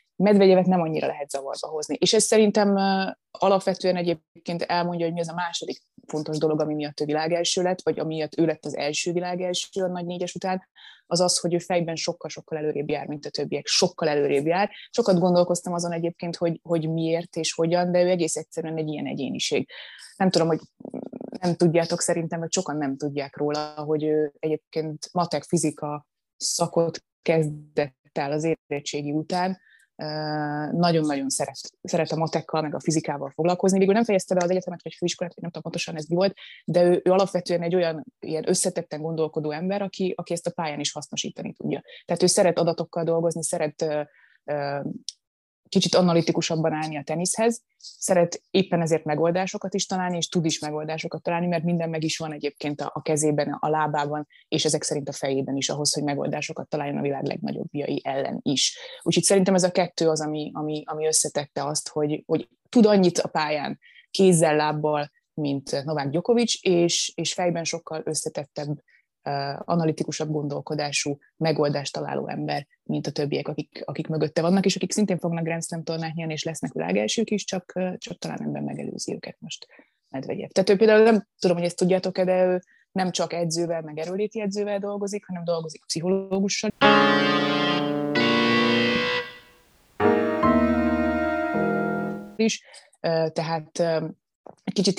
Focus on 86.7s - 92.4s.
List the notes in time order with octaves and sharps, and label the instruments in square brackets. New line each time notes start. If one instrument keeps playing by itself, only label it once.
[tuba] D3 [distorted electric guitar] F3 [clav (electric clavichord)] G#3 C#4
[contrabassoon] A#2 [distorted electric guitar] B4 C#5
[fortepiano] G#2 A#3 [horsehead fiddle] D#4 E4
[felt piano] D#2 A#3 B3 [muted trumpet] E5 [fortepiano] C6
[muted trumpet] F5
[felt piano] E1 A#4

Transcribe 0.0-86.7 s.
Medvegyevet nem annyira lehet zavarba hozni. És ez szerintem alapvetően egyébként elmondja, hogy mi az a második fontos dolog, ami miatt ő világelső lett, vagy amiatt ő lett az első világelső a nagy négyes után, az az, hogy ő fejben sokkal-sokkal előrébb jár, mint a többiek. Sokkal előrébb jár. Sokat gondolkoztam azon egyébként, hogy, hogy miért és hogyan, de ő egész egyszerűen egy ilyen egyéniség. Nem tudom, hogy nem tudjátok szerintem, vagy sokan nem tudják róla, hogy ő egyébként matek fizika szakot kezdett el az érettségi után, nagyon-nagyon szeret, szeret a matekkal, meg a fizikával foglalkozni. Végül nem fejezte be az egyetemet, vagy főiskolát, nem tudom pontosan ez mi volt, de ő, ő alapvetően egy olyan ilyen összetetten gondolkodó ember, aki, aki ezt a pályán is hasznosítani tudja. Tehát ő szeret adatokkal dolgozni, szeret kicsit analitikusabban állni a teniszhez, szeret éppen ezért megoldásokat is találni, és tud is megoldásokat találni, mert minden meg is van egyébként a, kezében, a lábában, és ezek szerint a fejében is ahhoz, hogy megoldásokat találjon a világ legnagyobb biai ellen is. Úgyhogy szerintem ez a kettő az, ami, ami, ami összetette azt, hogy, hogy tud annyit a pályán, kézzel, lábbal, mint Novák Djokovic, és, és fejben sokkal összetettebb analitikusabb gondolkodású, megoldást találó ember, mint a többiek, akik, akik mögötte vannak, és akik szintén fognak Grand Slam tornát nyerni, és lesznek világelsők is, csak, csak talán ember megelőzi őket most Medvegyev. Tehát ő például nem tudom, hogy ezt tudjátok-e, de ő nem csak edzővel, meg erőléti edzővel dolgozik, hanem dolgozik pszichológussal